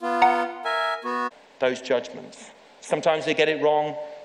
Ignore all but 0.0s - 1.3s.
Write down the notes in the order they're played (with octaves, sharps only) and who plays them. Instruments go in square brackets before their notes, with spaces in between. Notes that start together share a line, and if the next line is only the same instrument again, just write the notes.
[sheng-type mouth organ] B3 F4
[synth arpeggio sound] F#5 A#5
[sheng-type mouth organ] A#4 E5 G#5
B3 F#4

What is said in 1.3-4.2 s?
those judgments. Sometimes they get it wrong,